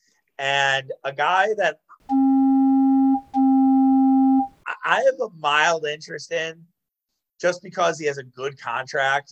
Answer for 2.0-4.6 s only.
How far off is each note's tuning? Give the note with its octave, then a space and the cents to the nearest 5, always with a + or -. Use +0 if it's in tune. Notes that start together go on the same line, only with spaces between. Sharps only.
C4 +45
C4 +30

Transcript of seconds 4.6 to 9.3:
I have a mild interest in, just because he has a good contract.